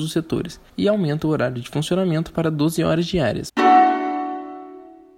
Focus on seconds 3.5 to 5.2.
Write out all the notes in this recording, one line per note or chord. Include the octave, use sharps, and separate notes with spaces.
D4 E4 F#4 F#5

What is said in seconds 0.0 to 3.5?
os setores e aumenta o horário de funcionamento para 12 horas diárias